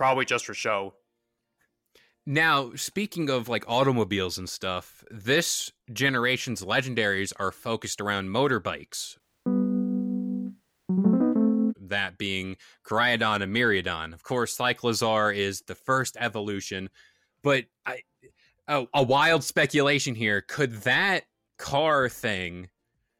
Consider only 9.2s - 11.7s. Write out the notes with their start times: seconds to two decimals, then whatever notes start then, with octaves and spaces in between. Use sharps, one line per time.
9.46 G3 B3
10.89 F#3
10.98 G3
11.04 F#3 A3
11.13 C4
11.20 B3 D#4
11.35 A3 C4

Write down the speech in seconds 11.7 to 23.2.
that being Koraidon and Miraidon. Of course, Cyclizar is the first evolution, but I, oh, a wild speculation here. Could that car thing